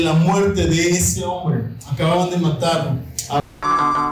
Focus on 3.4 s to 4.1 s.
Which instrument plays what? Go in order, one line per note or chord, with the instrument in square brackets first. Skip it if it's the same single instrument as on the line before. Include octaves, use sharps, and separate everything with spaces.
[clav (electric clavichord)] D3 F#3 [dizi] D6
[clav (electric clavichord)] E3
B2 D3
B2 D3